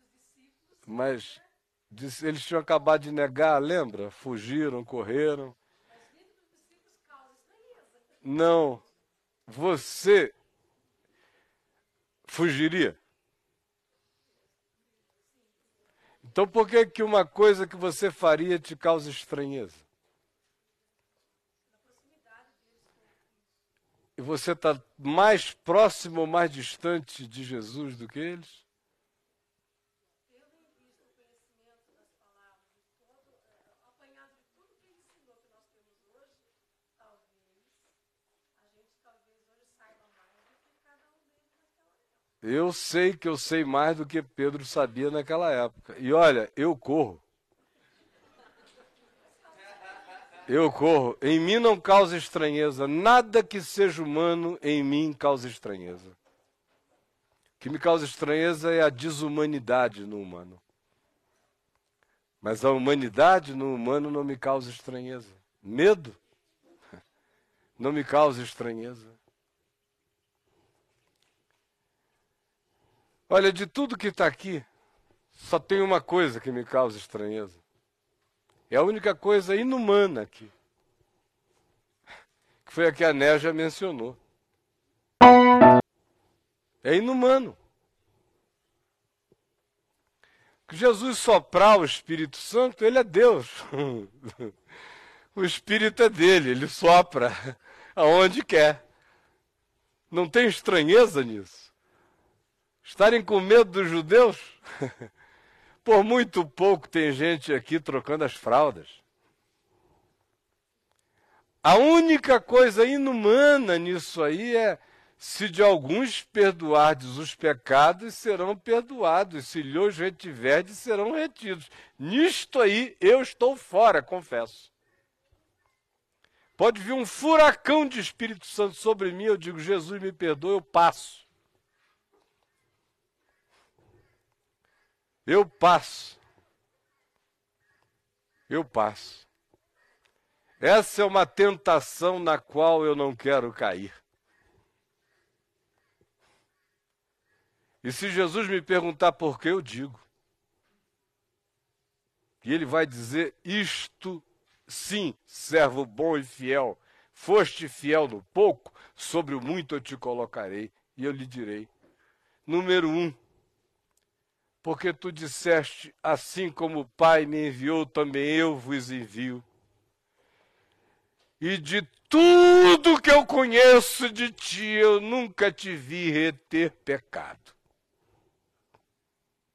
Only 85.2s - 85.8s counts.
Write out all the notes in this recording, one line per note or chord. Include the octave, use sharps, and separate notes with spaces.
B3 F#5 B5
B2 E5 A5